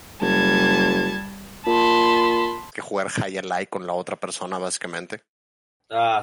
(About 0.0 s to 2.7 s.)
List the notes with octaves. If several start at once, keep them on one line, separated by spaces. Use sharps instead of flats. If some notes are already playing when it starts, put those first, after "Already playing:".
F#1 G3 A5 G#6
A#2 A5 B5 C6